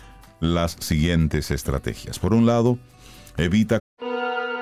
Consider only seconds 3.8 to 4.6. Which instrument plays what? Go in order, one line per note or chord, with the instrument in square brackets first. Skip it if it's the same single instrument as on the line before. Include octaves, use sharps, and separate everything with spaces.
[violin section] B3 [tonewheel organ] A#4 F6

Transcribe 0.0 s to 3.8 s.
las siguientes estrategias. Por un lado, Evita